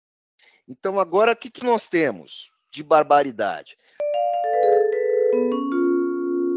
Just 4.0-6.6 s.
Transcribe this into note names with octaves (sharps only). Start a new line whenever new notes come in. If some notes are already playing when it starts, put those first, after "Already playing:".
Already playing: D5
F5
F5
A4
B4
G#4
A4
B4
B3
C#4
F4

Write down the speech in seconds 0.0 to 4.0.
Então, agora, o que, que nós temos de barbaridade?